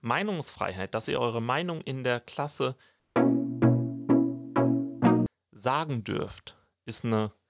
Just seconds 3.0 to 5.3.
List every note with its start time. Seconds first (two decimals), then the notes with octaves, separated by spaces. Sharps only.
3.16 B2 A#3 C#4 E4
3.62 B2 A#3 C#4 E4
4.09 B2 A#3 C#4 E4
4.56 B2 A#3 C#4 E4
5.02 B2 F#3 A#3 D#4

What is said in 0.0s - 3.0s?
Meinungsfreiheit, dass ihr eure Meinung in der Klasse